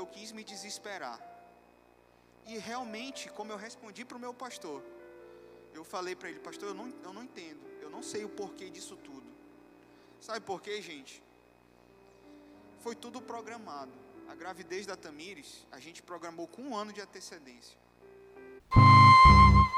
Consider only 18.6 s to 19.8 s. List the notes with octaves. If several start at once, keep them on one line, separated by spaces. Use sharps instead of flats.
G#2 C3 C6
C#2 G2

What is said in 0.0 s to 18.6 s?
eu quis me desesperar. E realmente, como eu respondi para o meu pastor, eu falei para ele, pastor, eu não, eu não entendo, eu não sei o porquê disso tudo. Sabe por quê, gente? Foi tudo programado. A gravidez da Tamires, a gente programou com um ano de antecedência.